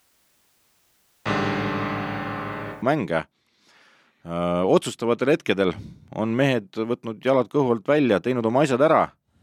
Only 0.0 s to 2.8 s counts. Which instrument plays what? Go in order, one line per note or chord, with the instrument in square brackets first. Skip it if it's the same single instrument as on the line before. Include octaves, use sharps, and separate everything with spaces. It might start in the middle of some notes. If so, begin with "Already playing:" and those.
[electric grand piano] A1 G#2 D3 G3